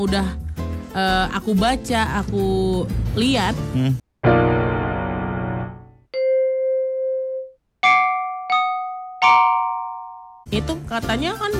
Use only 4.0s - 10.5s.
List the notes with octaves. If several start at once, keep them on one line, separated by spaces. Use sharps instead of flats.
F#1 B1 A#3 D#4 F4 D5
C5
F#5 D6 C7 D7
F#5 D#6
F#5 A#5 C6 D6 D7